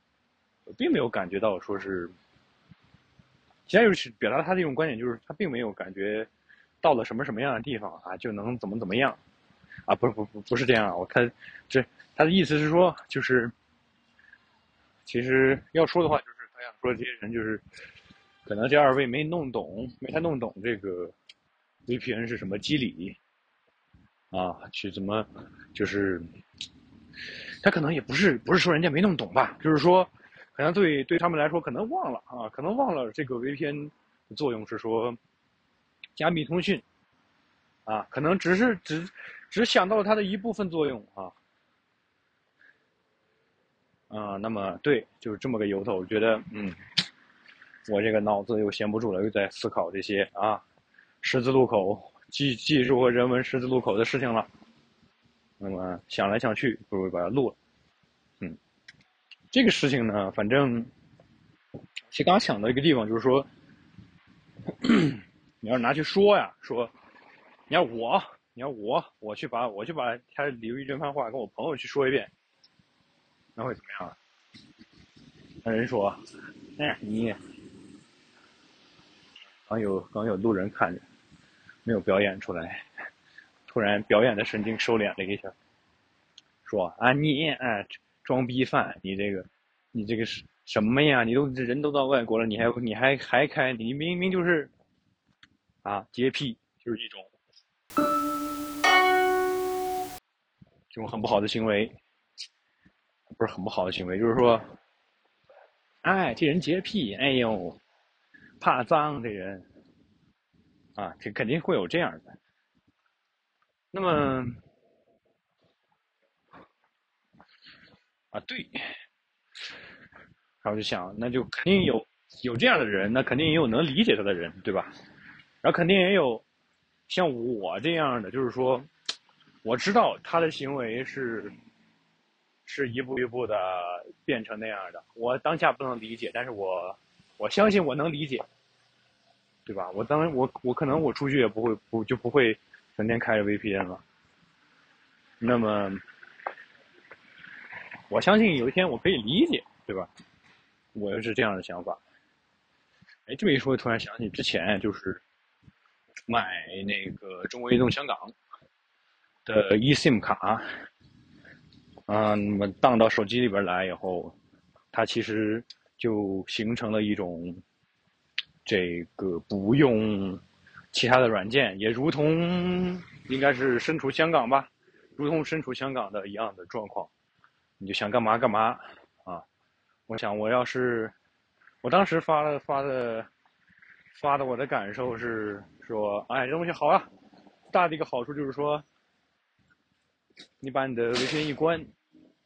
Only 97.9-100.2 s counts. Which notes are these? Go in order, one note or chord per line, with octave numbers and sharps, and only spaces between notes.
D4 E6
F#4 C#6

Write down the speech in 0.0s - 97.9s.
我并没有感觉到说是，其他就是表达他这种观点，就是他并没有感觉到了什么什么样的地方啊，就能怎么怎么样，啊，不不不不是这样啊，我看这他的意思是说，就是其实要说的话，就是他想说这些人就是可能这二位没弄懂，没太弄懂这个 VPN 是什么机理 啊，去怎么就是他可能也不是不是说人家没弄懂吧，就是说。可能对对他们来说，可能忘了啊，可能忘了这个 VPN 的作用是说加密通讯啊，可能只是只只想到了它的一部分作用啊啊，那么对，就是这么个由头。我觉得嗯，我这个脑子又闲不住了，又在思考这些啊十字路口技技术和人文十字路口的事情了。那么想来想去，不如把它录了。这个事情呢，反正其实刚想到一个地方，就是说，你要拿去说呀，说，你要我，你要我，我去把我去把他刘一这番话跟我朋友去说一遍，那会怎么样啊？那人说，哎，你，刚有刚有路人看着，没有表演出来，突然表演的神经收敛了一下，说啊你哎装逼犯，你这个，你这个是。什么呀？你都人都到外国了，你还你还还开？你明明就是啊，洁癖，就是一种